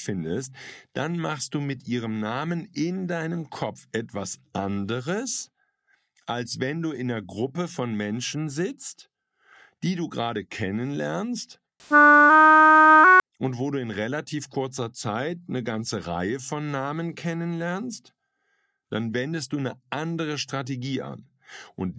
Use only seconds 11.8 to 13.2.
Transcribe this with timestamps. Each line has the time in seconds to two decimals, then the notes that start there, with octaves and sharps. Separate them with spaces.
11.92 D4
12.30 D#4
13.05 F#4